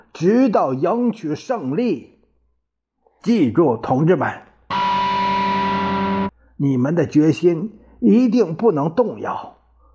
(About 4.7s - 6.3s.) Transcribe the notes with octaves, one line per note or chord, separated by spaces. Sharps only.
F#2 G3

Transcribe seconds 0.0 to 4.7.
直到赢取胜利。记住，同志们，